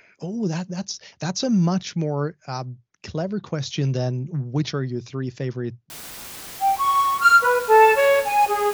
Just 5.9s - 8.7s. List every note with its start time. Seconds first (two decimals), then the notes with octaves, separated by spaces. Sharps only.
6.60 G5
6.77 C#6
7.19 F6
7.42 B4
7.67 A4
7.96 C#5
8.25 G#5
8.49 G#4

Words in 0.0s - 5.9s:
oh, that that's that's a much more um, clever question than which are your three favorite